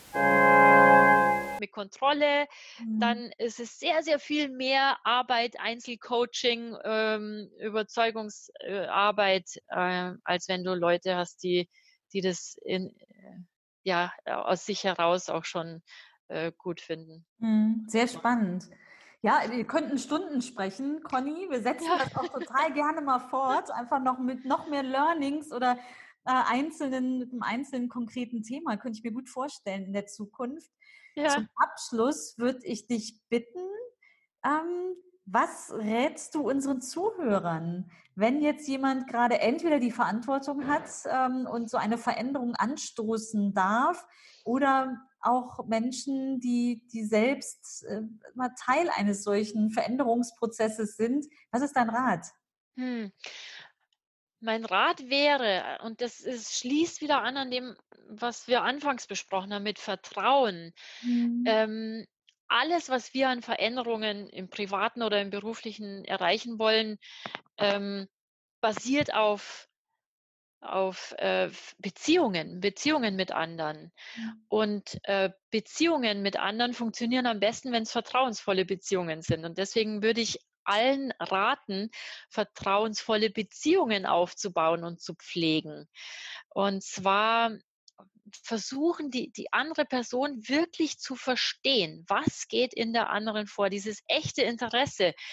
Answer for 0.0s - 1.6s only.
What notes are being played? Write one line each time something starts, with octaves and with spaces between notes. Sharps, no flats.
C#2 C#3 F3 G3 C5 G#5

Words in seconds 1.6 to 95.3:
mit Kontrolle, mhm. dann ist es sehr, sehr viel mehr Arbeit, Einzelcoaching, ähm, Überzeugungsarbeit, äh, als wenn du Leute hast, die, die das in, äh, ja, aus sich heraus auch schon äh, gut finden. Mhm, sehr spannend. Ja, wir könnten Stunden sprechen, Conny. Wir setzen ja. das auch total gerne mal fort, einfach noch mit noch mehr Learnings oder äh, einzelnen, mit einem einzelnen konkreten Thema, könnte ich mir gut vorstellen in der Zukunft. Ja. Zum Abschluss würde ich dich bitten, ähm, was rätst du unseren Zuhörern, wenn jetzt jemand gerade entweder die Verantwortung hat ähm, und so eine Veränderung anstoßen darf oder auch Menschen, die, die selbst äh, mal Teil eines solchen Veränderungsprozesses sind? Was ist dein Rat? Hm. Mein Rat wäre, und das ist, schließt wieder an an dem, was wir anfangs besprochen haben, mit Vertrauen. Mhm. Ähm, alles, was wir an Veränderungen im privaten oder im beruflichen erreichen wollen, ähm, basiert auf auf äh, Beziehungen, Beziehungen mit anderen. Und äh, Beziehungen mit anderen funktionieren am besten, wenn es vertrauensvolle Beziehungen sind. Und deswegen würde ich allen raten, vertrauensvolle Beziehungen aufzubauen und zu pflegen. Und zwar versuchen, die, die andere Person wirklich zu verstehen. Was geht in der anderen vor? Dieses echte Interesse